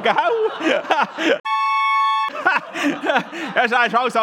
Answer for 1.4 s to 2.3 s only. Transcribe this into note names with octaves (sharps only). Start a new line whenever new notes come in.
A5 C#6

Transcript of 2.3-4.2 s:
also,